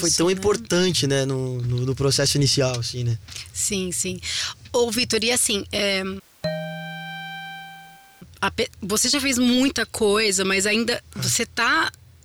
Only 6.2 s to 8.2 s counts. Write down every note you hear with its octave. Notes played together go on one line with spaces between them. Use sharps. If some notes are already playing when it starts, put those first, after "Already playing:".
E3 D#5 G5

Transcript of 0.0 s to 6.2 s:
foi tão né? importante, né, no, no, no processo inicial, assim, né? Sim, sim. Ô, Vitor, e assim, é,